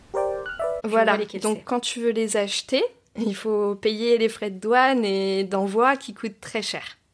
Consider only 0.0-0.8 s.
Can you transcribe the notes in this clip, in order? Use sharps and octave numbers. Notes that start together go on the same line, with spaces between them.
G4 A#4 C5 D5 G5
F6 F#6
B4 D5 E5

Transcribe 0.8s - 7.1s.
Voilà. Donc quand tu veux les acheter, il faut payer les frais de douane et d'envoi qui coûtent très cher.